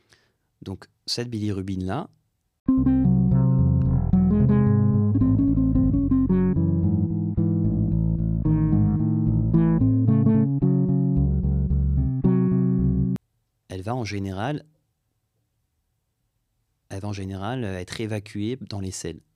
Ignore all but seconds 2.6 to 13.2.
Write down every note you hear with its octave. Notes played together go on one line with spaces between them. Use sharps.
C4
C2
C4
C3 F#3
C3
E2
E1
E1 F#3
G#3
C3
G#3
G#2
G#2
C#4
A1 C4
C#4
A1
C4
F#1 C4
C#4
F#1
C4
C#3 F#3
F#2 E3
G#2
G#2
G#2 E3
A1
A1
A1
A1 D#3
G#2
A2
A1
A2 E3
A2 C4
C#3 A3
A3
C#3
C#3 F#3
C#3
C#2
C#2
C#2
C3
C3 F#3
C3
C#2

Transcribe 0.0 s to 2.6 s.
Donc cette bilirubine-là,